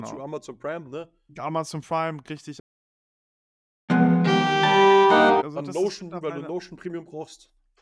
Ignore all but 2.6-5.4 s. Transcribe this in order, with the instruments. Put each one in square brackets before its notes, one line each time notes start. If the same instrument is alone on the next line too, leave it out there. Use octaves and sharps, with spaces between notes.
[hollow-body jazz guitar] F3 G#3 B3
[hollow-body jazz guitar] D#3 [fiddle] G4
[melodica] G3 [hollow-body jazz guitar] A5
[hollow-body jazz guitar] G2 [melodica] A#3 D#4 F#5